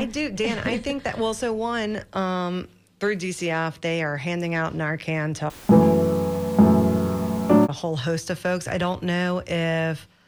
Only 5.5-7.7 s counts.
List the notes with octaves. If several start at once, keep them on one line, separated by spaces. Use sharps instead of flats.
F#2 E3 A3
F#2 E3 A3
A2 F#3 D4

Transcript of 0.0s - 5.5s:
I do, Dan. I think that well, so one um, through DCF, they are handing out Narcan to